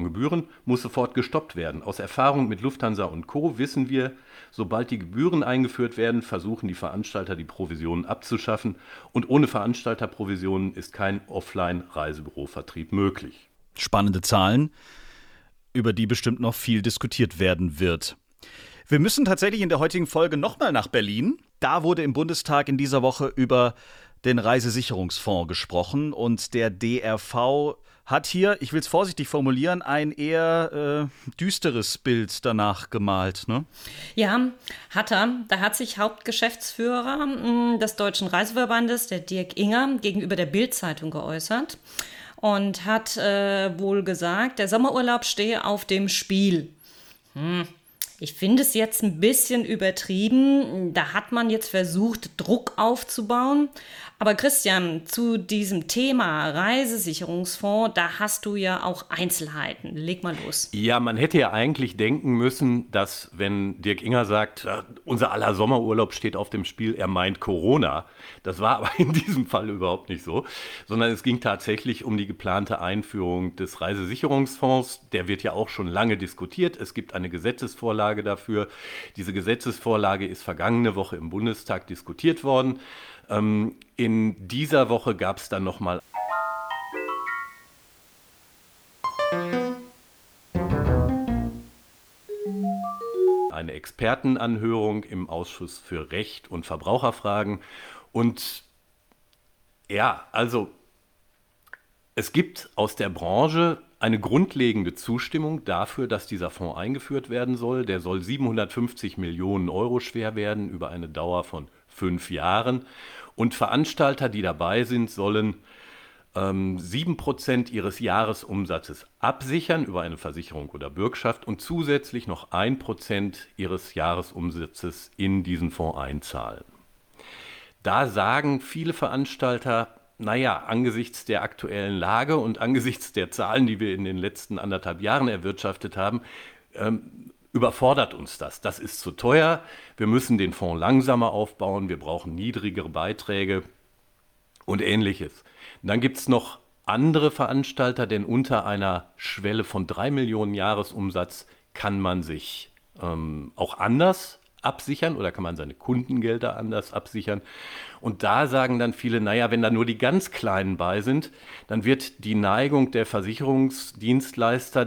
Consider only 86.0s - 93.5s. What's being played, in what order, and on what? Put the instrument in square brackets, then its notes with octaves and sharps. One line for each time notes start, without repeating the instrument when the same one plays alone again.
[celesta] D#5 F#5 G#5 A#5
E5 A5 C6 D#6 F6
G5 A#5 B5 A#6 G7
D#4 F#4 A4 C5 B6 E7
B5 C#6 E6
C#6 F6 A#6 B6 C#7
[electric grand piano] C6
D5
F3
B3
[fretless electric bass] F#2 F3
C2 G2 D3
A1 D#2 B2
C4
A#1 A#3
[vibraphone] G#4
G3
F5
D6
A#4
F#4
G#5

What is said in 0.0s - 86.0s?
Gebühren, muss sofort gestoppt werden. Aus Erfahrung mit Lufthansa und Co. wissen wir, sobald die Gebühren eingeführt werden, versuchen die Veranstalter die Provisionen abzuschaffen und ohne Veranstalterprovisionen ist kein Offline-Reisebürovertrieb möglich. Spannende Zahlen, über die bestimmt noch viel diskutiert werden wird. Wir müssen tatsächlich in der heutigen Folge nochmal nach Berlin. Da wurde im Bundestag in dieser Woche über den Reisesicherungsfonds gesprochen und der DRV hat hier, ich will es vorsichtig formulieren, ein eher äh, düsteres Bild danach gemalt. Ne? Ja, hat er. Da hat sich Hauptgeschäftsführer mh, des Deutschen Reiseverbandes, der Dirk Inger, gegenüber der Bild-Zeitung geäußert und hat äh, wohl gesagt, der Sommerurlaub stehe auf dem Spiel. Hm. Ich finde es jetzt ein bisschen übertrieben. Da hat man jetzt versucht, Druck aufzubauen. Aber Christian, zu diesem Thema Reisesicherungsfonds, da hast du ja auch Einzelheiten. Leg mal los. Ja, man hätte ja eigentlich denken müssen, dass wenn Dirk Inger sagt, äh, unser aller Sommerurlaub steht auf dem Spiel, er meint Corona. Das war aber in diesem Fall überhaupt nicht so, sondern es ging tatsächlich um die geplante Einführung des Reisesicherungsfonds. Der wird ja auch schon lange diskutiert. Es gibt eine Gesetzesvorlage dafür. Diese Gesetzesvorlage ist vergangene Woche im Bundestag diskutiert worden. Ähm, in dieser Woche gab es dann nochmal